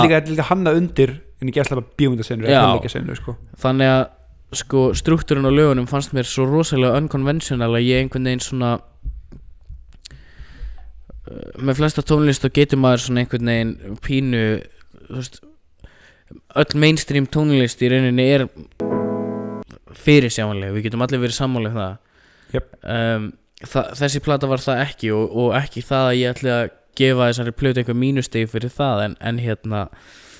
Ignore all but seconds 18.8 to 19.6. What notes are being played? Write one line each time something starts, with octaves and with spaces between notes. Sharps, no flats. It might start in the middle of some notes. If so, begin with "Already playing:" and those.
Already playing: A2 E3 G#3 B3
A2 E3 G#3 B3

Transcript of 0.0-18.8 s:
er þetta er líka hanna undir en ekki æsla bara bíómyndasenur eða tónleikasenur sko. þannig að sko struktúrin á lögunum fannst mér svo rosalega unconventional að ég einhvern veginn svona með flesta tónlist þá getur maður svona einhvern veginn pínu veist öll mainstream tónlist í rauninni er